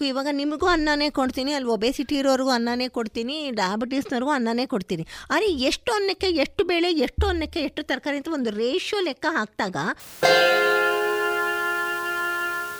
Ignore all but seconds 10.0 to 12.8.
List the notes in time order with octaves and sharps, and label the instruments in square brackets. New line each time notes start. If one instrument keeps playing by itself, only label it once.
[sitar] G#3 [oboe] F4 [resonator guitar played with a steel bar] C5 F5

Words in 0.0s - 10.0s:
ಇವಾಗ ನಿಮಗೂ ಅನ್ನನೇ ಕೊಡ್ತೀನಿ ಅಲ್ಲಿ ಒಬೆಸಿಟಿ ಇರೋರಿಗೂ ಅನ್ನನೇ ಕೊಡ್ತೀನಿ ಡಯಾಬಿಟೀಸ್ನವ್ರಿಗೂ ಅನ್ನನೇ ಕೊಡ್ತೀನಿ. ಆದರೆ ಎಷ್ಟು ಅನ್ನಕ್ಕೆ ಎಷ್ಟು ಬೇಳೆ ಎಷ್ಟು ಅನ್ನಕ್ಕೆ ಎಷ್ಟು ತರಕಾರಿ ಅಂತ ಒಂದು ರೇಷಿಯೋ ಲೆಕ್ಕ ಹಾಕಿದಾಗ